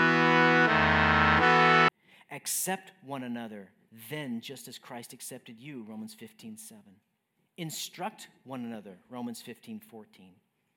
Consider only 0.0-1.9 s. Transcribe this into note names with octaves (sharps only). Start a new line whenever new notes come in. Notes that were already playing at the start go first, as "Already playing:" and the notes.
Already playing: E3 B3 F#4
E2 D#3 A3
E3 B3 F#4 A4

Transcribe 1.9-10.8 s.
Accept one another then just as Christ accepted you, Romans 15:7. Instruct one another, Romans 15:14